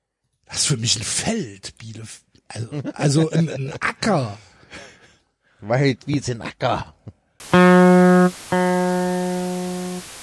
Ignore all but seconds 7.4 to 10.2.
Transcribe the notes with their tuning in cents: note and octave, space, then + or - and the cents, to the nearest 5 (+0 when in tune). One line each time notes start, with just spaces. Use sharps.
F#3 -40
F#3 -40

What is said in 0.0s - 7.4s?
Das ist für mich ein Feld, Bielefeld. Also, also ein, ein Acker. Waldwiese Acker.